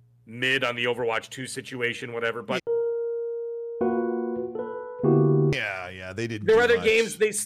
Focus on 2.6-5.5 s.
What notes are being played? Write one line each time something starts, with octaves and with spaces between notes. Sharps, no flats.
A#4
A#3 F4 F#4 B4 F#5
A4 B4
D3 A#3 B3 E4 F#4 G4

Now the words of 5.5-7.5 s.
yeah, yeah, they did. There are other games they